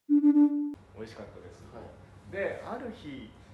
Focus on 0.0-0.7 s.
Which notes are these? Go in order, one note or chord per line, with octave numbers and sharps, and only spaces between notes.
D4
D4
D4